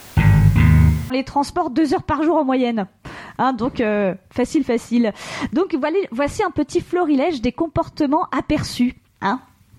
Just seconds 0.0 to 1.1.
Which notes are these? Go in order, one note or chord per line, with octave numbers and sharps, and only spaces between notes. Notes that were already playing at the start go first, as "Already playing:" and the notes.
G#1 G2 D3
D#2 G#2 B2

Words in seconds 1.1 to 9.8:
les transports deux heures par jour en moyenne. Hein, donc euh, facile, facile. Donc voilà, voici un petit florilège des comportements aperçus. Hein?